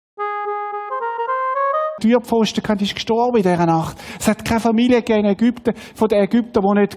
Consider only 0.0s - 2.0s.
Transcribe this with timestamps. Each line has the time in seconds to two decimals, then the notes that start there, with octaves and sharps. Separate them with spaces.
0.19 G#4
0.46 G#4
0.73 G#4
0.91 C5
1.01 A#4
1.19 A#4
1.28 C5
1.55 C#5
1.73 D#5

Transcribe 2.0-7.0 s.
Türpfosten kann, ist gestorben in dieser Nacht. Es hat keine Familie gegeben in Ägypten, von den Ägyptern, die nicht